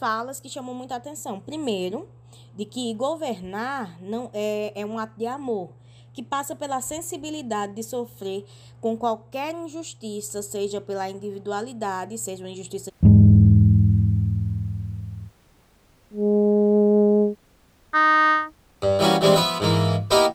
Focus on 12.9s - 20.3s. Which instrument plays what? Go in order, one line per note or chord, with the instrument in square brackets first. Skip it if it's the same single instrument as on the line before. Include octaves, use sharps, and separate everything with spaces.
[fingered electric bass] E2 G#2
[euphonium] G#3
[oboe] D#4
[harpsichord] G2
E3 G3 A#3 C#4 F#4
E3 G3 G#3 C4 D4
F3 B3 B4 E5
G#2 E3 A#3
A#3 B3 D#4 E4 G4 A#4